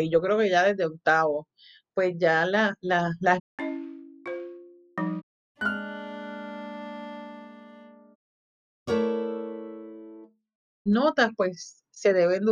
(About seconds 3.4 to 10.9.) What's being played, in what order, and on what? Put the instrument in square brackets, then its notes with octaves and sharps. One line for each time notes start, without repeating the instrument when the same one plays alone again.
[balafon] C#4 E4 D#5
F4 C5
F3 G3 D#4
[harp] G#3 [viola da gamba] A#3 D4 [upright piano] F6 F#6
[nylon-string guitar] A3 E4 A#4 C#5 D5